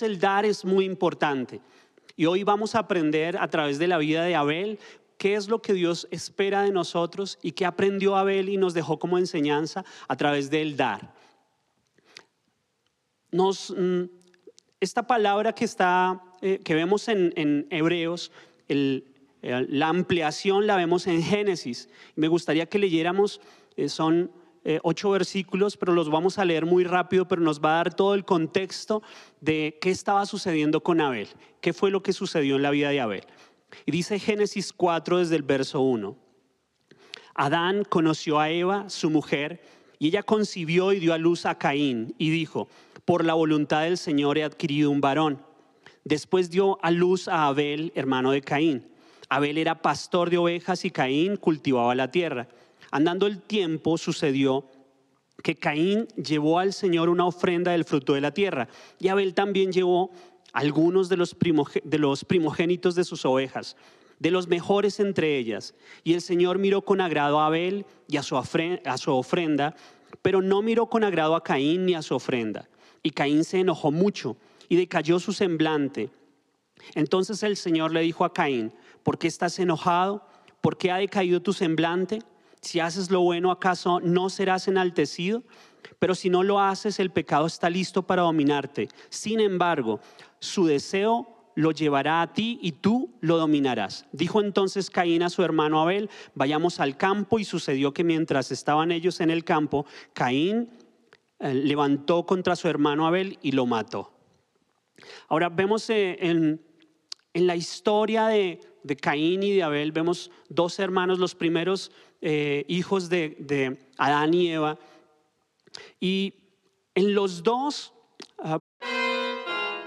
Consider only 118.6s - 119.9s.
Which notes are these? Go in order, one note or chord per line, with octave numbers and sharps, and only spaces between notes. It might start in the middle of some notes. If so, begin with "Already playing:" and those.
G3 A#3 B3 B4 C5
E3 G#3 A3 F4 D#5